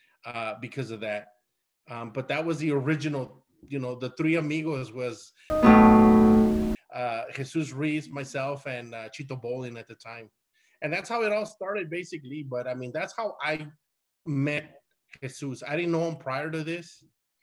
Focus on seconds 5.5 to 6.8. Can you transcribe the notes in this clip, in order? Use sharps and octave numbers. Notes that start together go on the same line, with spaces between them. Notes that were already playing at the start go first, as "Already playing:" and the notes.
Already playing: D#4
A2 F#3 B3